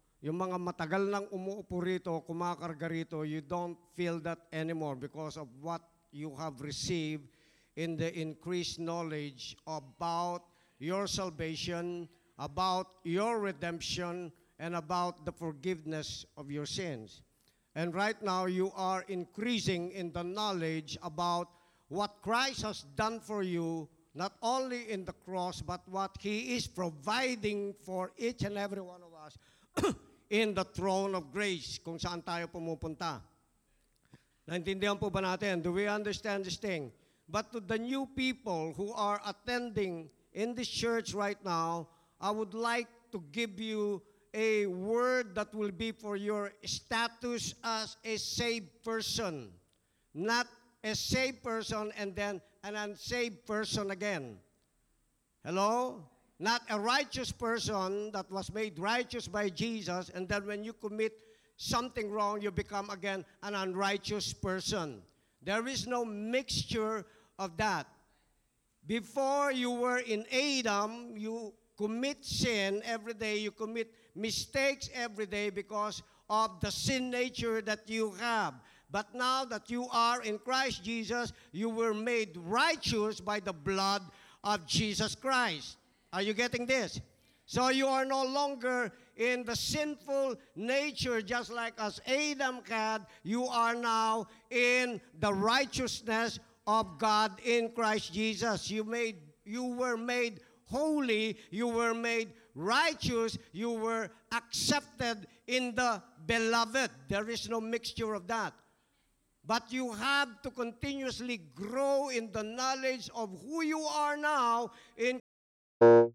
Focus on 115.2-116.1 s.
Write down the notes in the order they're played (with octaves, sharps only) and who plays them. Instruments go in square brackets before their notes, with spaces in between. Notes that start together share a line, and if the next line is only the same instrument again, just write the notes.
[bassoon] A#2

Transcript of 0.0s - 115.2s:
yung mga matagal nang umuupo rito, kumakarga rito, you don't feel that anymore because of what you have received in the increased knowledge about your salvation, about your redemption, and about the forgiveness of your sins. And right now, you are increasing in the knowledge about what Christ has done for you, not only in the cross, but what He is providing for each and every one of us in the throne of grace, kung saan tayo pumupunta. Naintindihan po ba natin? Do we understand this thing? But to the new people who are attending in this church right now, I would like to give you a word that will be for your status as a saved person. Not a saved person and then an unsaved person again. Hello? Not a righteous person that was made righteous by Jesus, and then when you commit something wrong, you become again an unrighteous person. There is no mixture of that. Before you were in Adam, you commit sin every day, you commit mistakes every day because of the sin nature that you have. But now that you are in Christ Jesus, you were made righteous by the blood of Jesus Christ. Are you getting this? So you are no longer in the sinful nature, just like as Adam had. You are now in the righteousness of God in Christ Jesus. You made you were made holy, you were made righteous, you were accepted in the beloved. There is no mixture of that. But you have to continuously grow in the knowledge of who you are now in